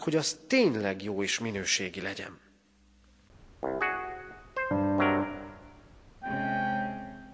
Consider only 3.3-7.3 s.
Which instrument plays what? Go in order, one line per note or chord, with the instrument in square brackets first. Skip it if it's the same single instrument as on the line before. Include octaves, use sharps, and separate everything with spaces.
[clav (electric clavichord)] C2
F#4 G#4
C5
[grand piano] G2
[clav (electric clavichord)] C3 F#3 A#4
[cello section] C3 G#3 C#4 [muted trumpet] G5